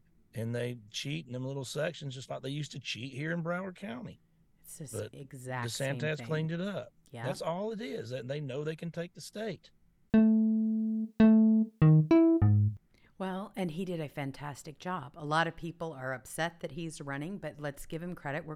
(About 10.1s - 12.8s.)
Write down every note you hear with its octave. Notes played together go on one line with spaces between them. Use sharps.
A3
A3
D#3
E4
G#2